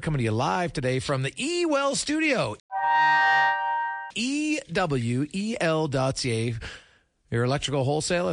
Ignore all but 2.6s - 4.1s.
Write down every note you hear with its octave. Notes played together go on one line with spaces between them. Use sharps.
D5 G5 A#5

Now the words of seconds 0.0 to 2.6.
coming to you live today from the E-Well studio.